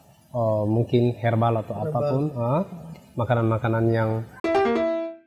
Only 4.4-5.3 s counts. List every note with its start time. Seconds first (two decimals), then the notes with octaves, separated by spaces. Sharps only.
4.44 E4
4.55 G4
4.65 A#3
4.75 E4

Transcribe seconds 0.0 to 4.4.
oh, mungkin herbal atau apa pun, ah, makanan-makanan yang